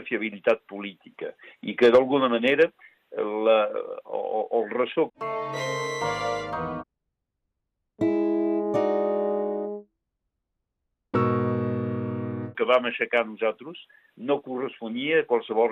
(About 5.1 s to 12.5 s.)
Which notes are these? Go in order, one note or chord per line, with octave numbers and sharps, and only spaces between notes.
C#3 A3 D#4 A4 C#6 C7 C#7
A#4 C5 D#5 C6 B6
G#1 A#3 B4 C#5 D5 F5 A#5
E2 B3 D#4 C#6
G#3 E4
D#4 F#4 D5
G#2 B2 A#4 C#6 E6